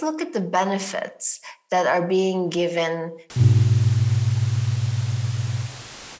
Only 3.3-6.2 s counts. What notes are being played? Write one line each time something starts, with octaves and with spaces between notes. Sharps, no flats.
G#2 B2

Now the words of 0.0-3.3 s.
look at the benefits that are being given